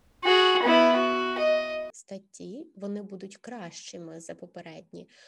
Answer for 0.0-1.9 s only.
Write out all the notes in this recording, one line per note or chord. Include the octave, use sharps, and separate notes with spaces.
F#4 G#4
B3 E4
F#4
D#5